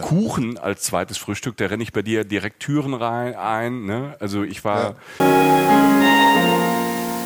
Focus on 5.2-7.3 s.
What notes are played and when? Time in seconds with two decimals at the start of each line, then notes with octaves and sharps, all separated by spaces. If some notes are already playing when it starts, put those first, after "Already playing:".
Already playing: D#3 F#3 C#4 G#5
5.68 G#3 C#4 G#4
6.02 A#5
6.35 F3 A#3 F4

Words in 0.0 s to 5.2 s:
Kuchen als zweites Frühstück, da renne ich bei dir direkt Türen rein ein. Ne? Also ich war, ja.